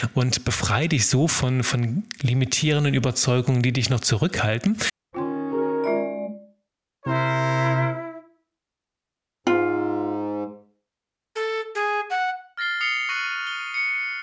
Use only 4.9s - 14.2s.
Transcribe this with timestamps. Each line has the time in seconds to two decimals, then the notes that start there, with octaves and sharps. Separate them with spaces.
5.15 D#3 C#4 F4 G5 C6
5.52 F#4 G#4 A#4
5.84 G#3 F4 D5 E5 B5
7.06 C3 E4 A#4 C5
9.47 G#2 F4
11.36 A4
11.75 G#4
12.10 F#5
12.57 F6 A6 A#6 C7 G7
12.81 D#6 C7 C#7 F7 G7
13.09 C#6 F#6 A#6 D#7 F#7
13.47 G7
13.74 C#7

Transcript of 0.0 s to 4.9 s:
und befreie dich so von, von limitierenden Überzeugungen, die dich noch zurückhalten.